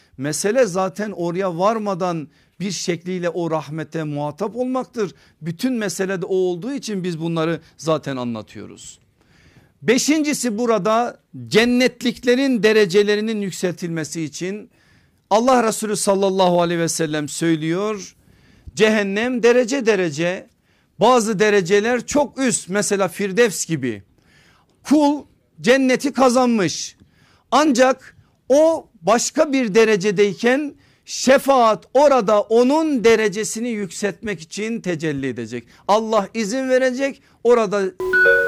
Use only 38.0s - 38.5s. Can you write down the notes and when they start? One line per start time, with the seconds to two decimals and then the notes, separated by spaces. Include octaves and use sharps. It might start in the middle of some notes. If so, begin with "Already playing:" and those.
Already playing: F#4
38.13 F#6
38.25 A#4 C#5